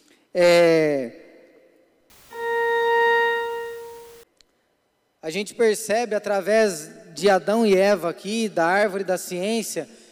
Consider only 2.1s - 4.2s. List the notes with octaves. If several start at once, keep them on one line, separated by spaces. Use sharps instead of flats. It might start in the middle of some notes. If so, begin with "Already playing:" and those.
A#4 A#5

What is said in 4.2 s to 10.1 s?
a gente percebe através de Adão e Eva aqui, da árvore da ciência,